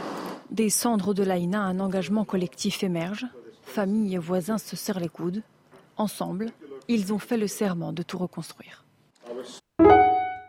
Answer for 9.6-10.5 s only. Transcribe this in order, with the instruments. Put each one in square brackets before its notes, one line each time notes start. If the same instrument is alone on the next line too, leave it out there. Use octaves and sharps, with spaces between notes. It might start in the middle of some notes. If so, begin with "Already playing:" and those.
[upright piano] E4
G#4
F#5